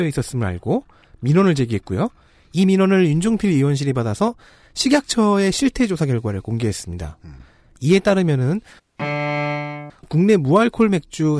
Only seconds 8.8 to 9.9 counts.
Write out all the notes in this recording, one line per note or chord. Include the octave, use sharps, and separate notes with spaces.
D3